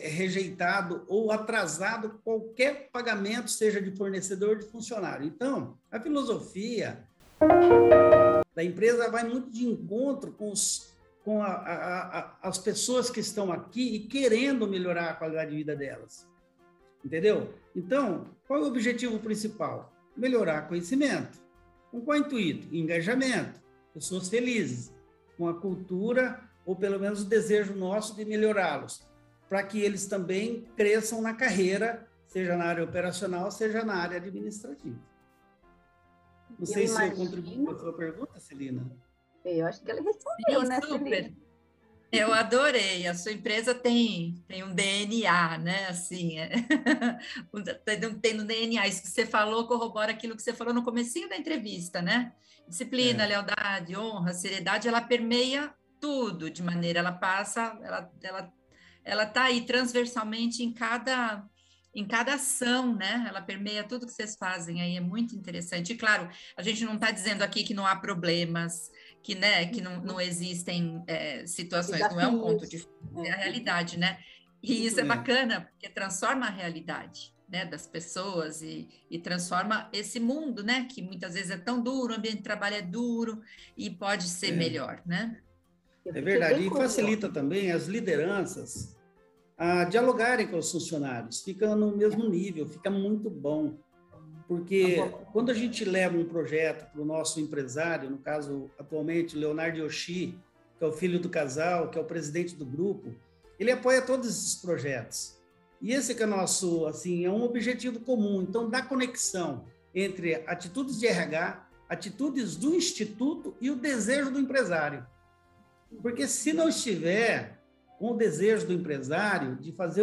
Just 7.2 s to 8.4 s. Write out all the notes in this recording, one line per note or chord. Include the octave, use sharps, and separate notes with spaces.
D#4
F4
A#4
D#5
D#5